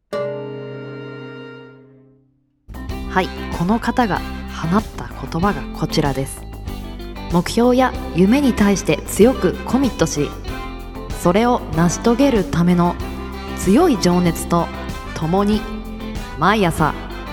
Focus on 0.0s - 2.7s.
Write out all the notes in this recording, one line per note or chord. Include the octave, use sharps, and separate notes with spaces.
C3 G#3 D4 A#4